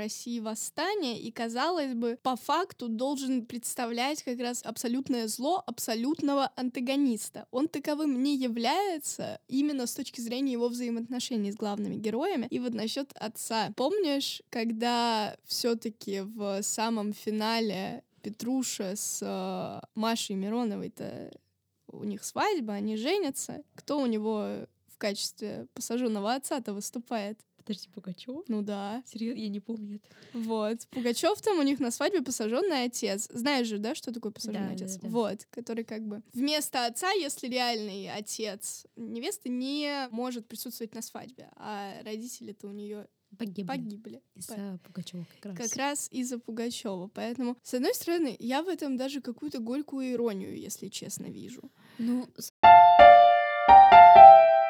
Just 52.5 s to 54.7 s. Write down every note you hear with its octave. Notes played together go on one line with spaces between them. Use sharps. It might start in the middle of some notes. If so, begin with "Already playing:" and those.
F5 A5
D5 F5
G5 A#5
F5 A5
E5 G5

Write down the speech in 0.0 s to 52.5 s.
России восстание, и, казалось бы, по факту должен представлять как раз абсолютное зло абсолютного антагониста. Он таковым не является именно с точки зрения его взаимоотношений с главными героями. И вот насчет отца. Помнишь, когда все-таки в самом финале Петруша с э, Машей Мироновой-то у них свадьба, они женятся. Кто у него в качестве посаженного отца-то выступает? Подожди, Пугачев? Ну да. Серьезно, я не помню это. Вот. Пугачев там у них на свадьбе посаженный отец. Знаешь же, да, что такое посаженный Да, да, отец? да. Вот, который как бы вместо отца, если реальный отец невесты не может присутствовать на свадьбе, а родители-то у нее Погибли. погибли. Из-за Пугачева как раз. Как раз из-за Пугачева. Поэтому, с одной стороны, я в этом даже какую-то горькую иронию, если честно, вижу. Ну, с